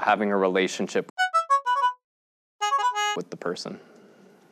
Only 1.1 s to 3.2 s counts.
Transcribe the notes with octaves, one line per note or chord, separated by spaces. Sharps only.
F#5
E5
C#5
B4
C#5
B4
G#4
C#5
G#4
B4
G#4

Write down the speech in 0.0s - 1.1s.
having a relationship